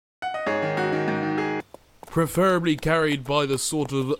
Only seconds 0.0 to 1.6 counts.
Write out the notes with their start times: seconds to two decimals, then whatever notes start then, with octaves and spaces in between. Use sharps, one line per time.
0.22 F#5
0.34 D#5
0.47 G#2 G#4 C#5
0.62 D#3
0.77 G#2 F#4
0.92 D#3
1.08 G#2
1.23 D#3
1.38 G#4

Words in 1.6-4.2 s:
Preferably carried by the sort of